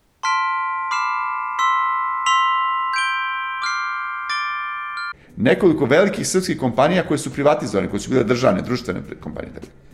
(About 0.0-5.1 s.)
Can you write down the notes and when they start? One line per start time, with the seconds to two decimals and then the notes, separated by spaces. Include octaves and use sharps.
0.23 A5 C6 F6 B6 D7
0.91 B5 D6 F6 C7 E7
1.59 C6 E6 B6
2.26 C6 E6 B6 F7
2.93 G6 D7 G7
3.62 D6 F6 C7
4.30 D6 A6 D7 G7
4.97 F6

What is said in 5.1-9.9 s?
nekoliko velikih srpskih kompanija koje su privatizovane, koje su bile državne, društvene kompanije.